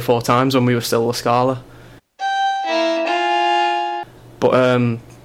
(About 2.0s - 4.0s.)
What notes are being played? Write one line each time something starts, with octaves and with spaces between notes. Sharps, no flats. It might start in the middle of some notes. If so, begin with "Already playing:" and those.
G5
A#3 E4
F4 G#5